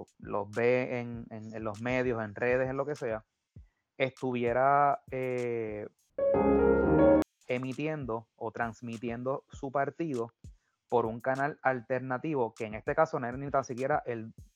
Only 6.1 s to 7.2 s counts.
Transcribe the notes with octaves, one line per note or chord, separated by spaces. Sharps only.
C#5
C#2 C#3 F3 G#4
A#4
D#2 D#3
C#5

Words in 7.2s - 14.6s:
emitiendo o transmitiendo su partido por un canal alternativo, que en este caso no era ni tan siquiera el,